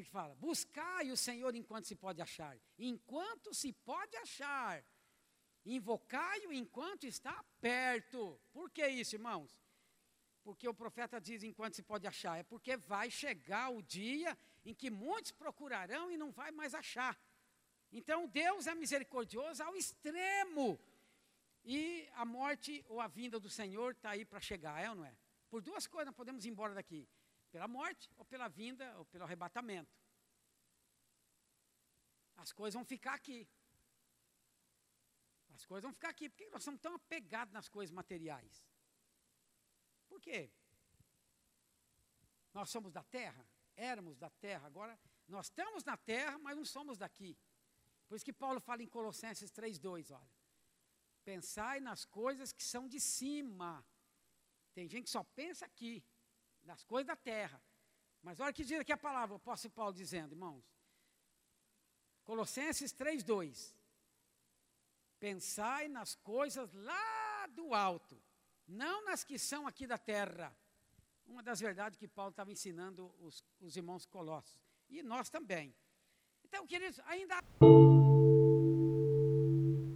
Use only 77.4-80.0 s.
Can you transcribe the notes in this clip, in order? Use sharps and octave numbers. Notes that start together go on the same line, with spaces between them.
C#3 E4 A4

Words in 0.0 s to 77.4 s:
ele fala: Buscai o Senhor enquanto se pode achar. Enquanto se pode achar. Invocai-o enquanto está perto. Por que isso, irmãos? Porque o profeta diz enquanto se pode achar. É porque vai chegar o dia em que muitos procurarão e não vai mais achar. Então Deus é misericordioso ao extremo e a morte ou a vinda do Senhor está aí para chegar, é ou não é? Por duas coisas nós podemos ir embora daqui: pela morte, ou pela vinda, ou pelo arrebatamento. As coisas vão ficar aqui. As coisas vão ficar aqui. Por que nós somos tão apegados nas coisas materiais? Por quê? Nós somos da terra, éramos da terra, agora nós estamos na terra, mas não somos daqui. Por isso que Paulo fala em Colossenses 3,2, olha. Pensai nas coisas que são de cima. Tem gente que só pensa aqui, nas coisas da terra. Mas olha que diz aqui a palavra, o apóstolo Paulo dizendo, irmãos. Colossenses 3,2. Pensai nas coisas lá do alto, não nas que são aqui da terra. Uma das verdades que Paulo estava ensinando os, os irmãos colossos. E nós também. Então, queridos, ainda